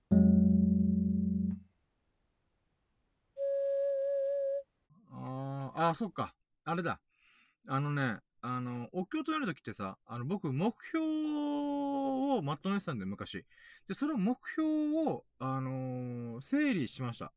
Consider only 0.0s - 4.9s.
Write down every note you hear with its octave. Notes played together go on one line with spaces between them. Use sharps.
F2 F#3 G#3
C#5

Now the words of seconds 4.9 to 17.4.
あ、あ、そっか。あれだ。あのね、あの、お経とやるときってさ、あの、僕、目標をまとめてたんで、昔。で、その目標を、あのー、整理しました。